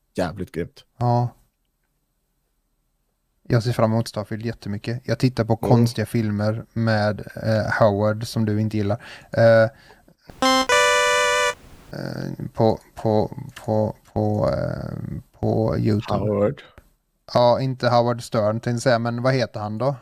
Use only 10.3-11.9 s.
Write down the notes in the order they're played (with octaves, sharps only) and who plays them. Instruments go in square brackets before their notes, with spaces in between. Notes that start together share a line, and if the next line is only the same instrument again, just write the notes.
[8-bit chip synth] C4 C6
B4 D5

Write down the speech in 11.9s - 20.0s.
på, på, på, på, eh, på YouTube. Howard. Ja, inte Howard Stern tänkte säga, men vad heter han då?